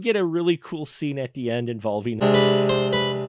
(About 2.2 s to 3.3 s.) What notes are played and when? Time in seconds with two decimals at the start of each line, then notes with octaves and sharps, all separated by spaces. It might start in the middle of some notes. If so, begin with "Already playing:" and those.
Already playing: C3 G#3 D4
2.34 B4
2.69 C5
2.93 B4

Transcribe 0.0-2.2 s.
get a really cool scene at the end involving